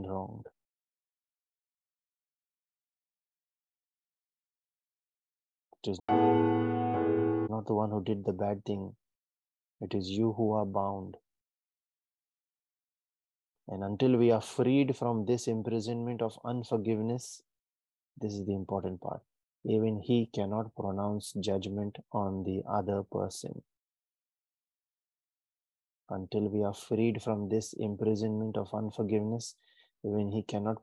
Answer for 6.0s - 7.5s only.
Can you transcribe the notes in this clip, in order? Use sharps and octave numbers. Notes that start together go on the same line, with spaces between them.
A2 G#3 B3 F#5 A5
A2 G#3 B3